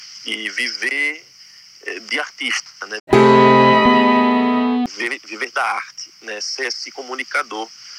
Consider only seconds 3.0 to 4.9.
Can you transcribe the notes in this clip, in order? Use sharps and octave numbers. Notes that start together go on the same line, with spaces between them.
C3 A3 G4 G#4 D#5 B5
B3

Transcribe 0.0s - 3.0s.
e viver eh, de artista, né?